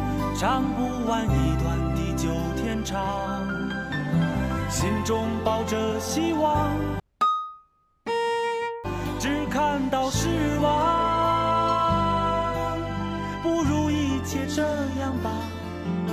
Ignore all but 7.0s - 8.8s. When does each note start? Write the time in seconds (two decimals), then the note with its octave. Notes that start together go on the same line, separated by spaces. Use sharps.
7.21 D#6
8.07 A#4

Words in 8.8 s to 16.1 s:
只看到失望。不如一切这样吧，